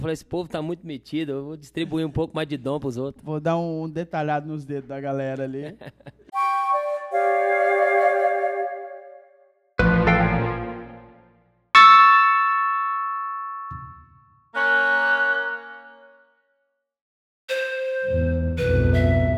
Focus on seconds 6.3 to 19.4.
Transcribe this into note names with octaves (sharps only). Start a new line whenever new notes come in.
G5 C#6
D5
G4 C#5 D5 F5
A1 F3 B4
A4 F5 G5
A#2 C#4
C#6 E6 A6
A#3 C#4 F#6
C5
E2 G#2
B1 F2 G#2 B4
E5